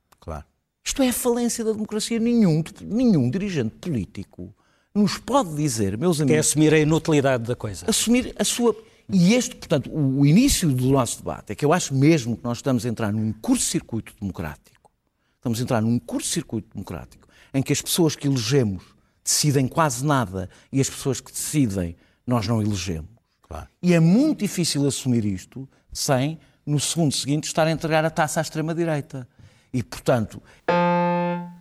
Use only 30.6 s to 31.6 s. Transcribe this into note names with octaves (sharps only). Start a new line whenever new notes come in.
F3